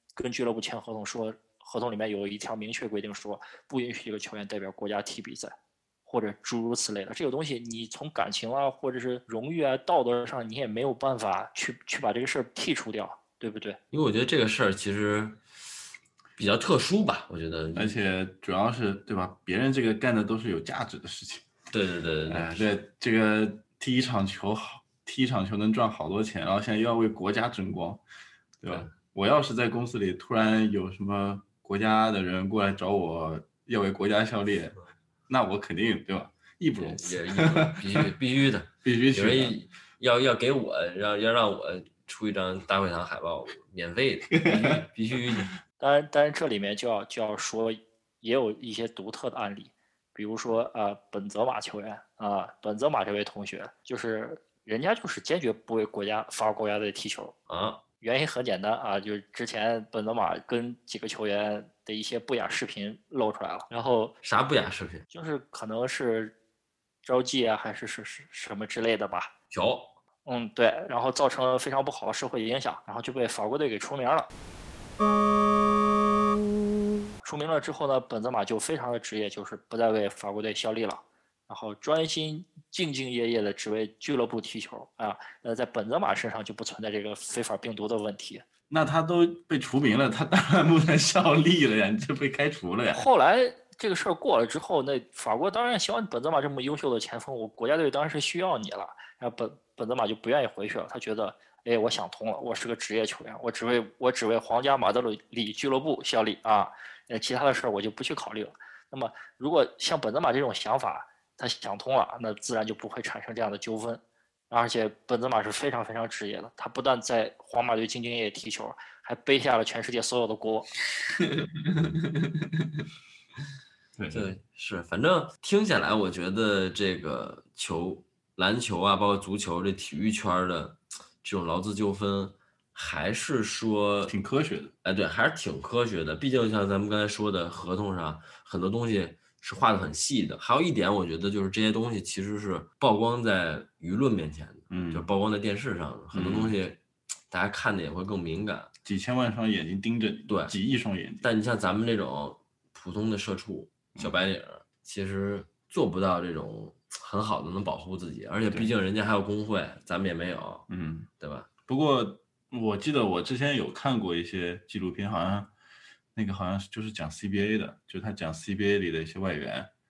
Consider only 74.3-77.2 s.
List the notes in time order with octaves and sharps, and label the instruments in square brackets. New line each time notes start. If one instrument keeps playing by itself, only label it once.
[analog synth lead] G#3 [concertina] C#5 D#5 D6